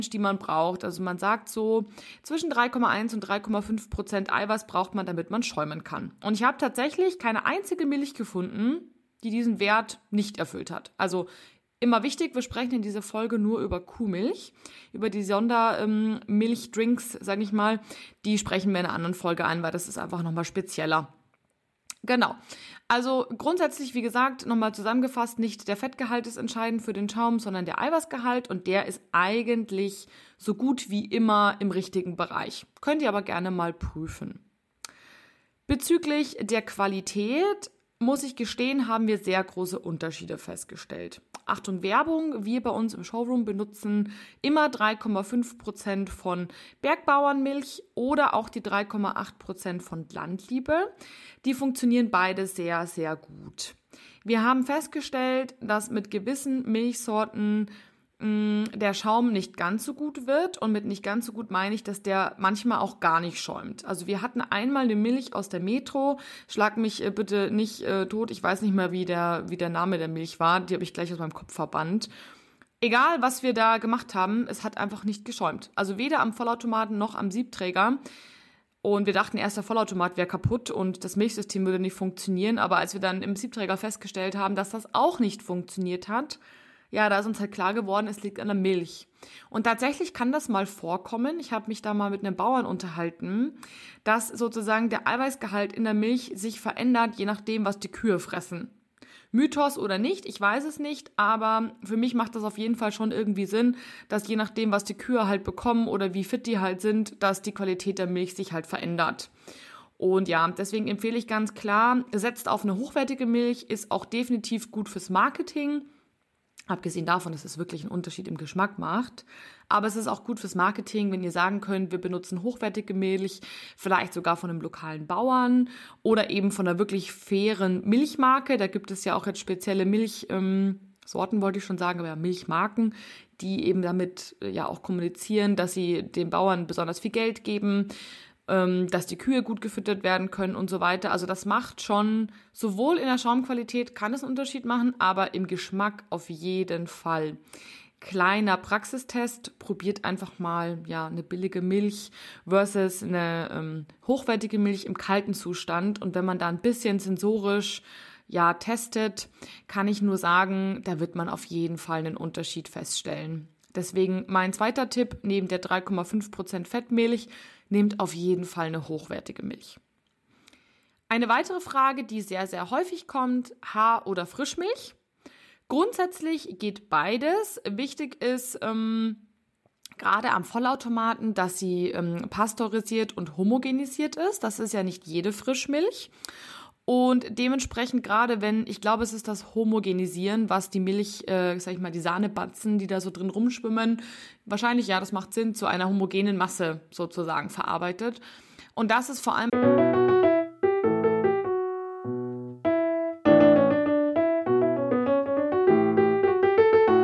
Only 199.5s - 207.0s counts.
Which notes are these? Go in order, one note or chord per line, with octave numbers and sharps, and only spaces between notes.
B3
B2 C#4
E4
F#4
F#4
E4
G4
A2 E3 A4
A4
G4
F#4
B2
E4
A2 E3 D4
D4
C#4
D4
D4
E4
B2 F#4
E4
C#4
B3
C#4
C#4
D4
F#4
A2 E3 G4
G4
G4
F#4
G4
A4
A4
A2 F#4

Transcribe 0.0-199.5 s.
die man braucht. Also man sagt so, zwischen 3,1 und 3,5 Prozent Eiweiß braucht man, damit man schäumen kann. Und ich habe tatsächlich keine einzige Milch gefunden, die diesen Wert nicht erfüllt hat. Also immer wichtig, wir sprechen in dieser Folge nur über Kuhmilch. Über die Sondermilchdrinks, ähm, sage ich mal, die sprechen wir in einer anderen Folge ein, weil das ist einfach nochmal spezieller. Genau. Also grundsätzlich, wie gesagt, nochmal zusammengefasst, nicht der Fettgehalt ist entscheidend für den Schaum, sondern der Eiweißgehalt und der ist eigentlich so gut wie immer im richtigen Bereich. Könnt ihr aber gerne mal prüfen. Bezüglich der Qualität muss ich gestehen, haben wir sehr große Unterschiede festgestellt. Achtung Werbung, wir bei uns im Showroom benutzen immer 3,5 Prozent von Bergbauernmilch oder auch die 3,8 Prozent von Landliebe. Die funktionieren beide sehr, sehr gut. Wir haben festgestellt, dass mit gewissen Milchsorten der Schaum nicht ganz so gut wird. Und mit nicht ganz so gut meine ich, dass der manchmal auch gar nicht schäumt. Also wir hatten einmal eine Milch aus der Metro. Schlag mich äh, bitte nicht äh, tot. Ich weiß nicht mehr, wie der, wie der Name der Milch war. Die habe ich gleich aus meinem Kopf verbannt. Egal, was wir da gemacht haben, es hat einfach nicht geschäumt. Also weder am Vollautomaten noch am Siebträger. Und wir dachten erst, der Vollautomat wäre kaputt und das Milchsystem würde nicht funktionieren. Aber als wir dann im Siebträger festgestellt haben, dass das auch nicht funktioniert hat, ja, da ist uns halt klar geworden, es liegt an der Milch. Und tatsächlich kann das mal vorkommen. Ich habe mich da mal mit einem Bauern unterhalten, dass sozusagen der Eiweißgehalt in der Milch sich verändert, je nachdem, was die Kühe fressen. Mythos oder nicht, ich weiß es nicht, aber für mich macht das auf jeden Fall schon irgendwie Sinn, dass je nachdem, was die Kühe halt bekommen oder wie fit die halt sind, dass die Qualität der Milch sich halt verändert. Und ja, deswegen empfehle ich ganz klar, setzt auf eine hochwertige Milch, ist auch definitiv gut fürs Marketing Abgesehen davon, dass es wirklich einen Unterschied im Geschmack macht. Aber es ist auch gut fürs Marketing, wenn ihr sagen könnt, wir benutzen hochwertige Milch, vielleicht sogar von einem lokalen Bauern oder eben von einer wirklich fairen Milchmarke. Da gibt es ja auch jetzt spezielle Milchsorten, ähm, wollte ich schon sagen, aber ja, Milchmarken, die eben damit äh, ja auch kommunizieren, dass sie den Bauern besonders viel Geld geben ähm, dass die Kühe gut gefüttert werden können und so weiter. Also das macht schon, sowohl in der Schaumqualität kann es einen Unterschied machen, aber im Geschmack auf jeden Fall. Kleiner Praxistest, probiert einfach mal ja eine billige Milch versus eine ähm, hochwertige Milch im kalten Zustand. Und wenn man da ein bisschen sensorisch ja testet, kann ich nur sagen, da wird man auf jeden Fall einen Unterschied feststellen. Deswegen mein zweiter Tipp, neben der 3,5% Fettmilch, nehmt auf jeden Fall eine hochwertige Milch. Eine weitere Frage, die sehr, sehr häufig kommt, Haar- oder Frischmilch. Grundsätzlich geht beides. Wichtig ist ähm, gerade am Vollautomaten, dass sie ähm, pasteurisiert und homogenisiert ist. Das ist ja nicht jede Frischmilch. Und dementsprechend gerade wenn, ich glaube, es ist das Homogenisieren, was die Milch, äh, sag ich mal, die Sahnebatzen, die da so drin rumschwimmen, wahrscheinlich, ja, das macht Sinn, zu einer homogenen Masse sozusagen verarbeitet. Und das ist vor allem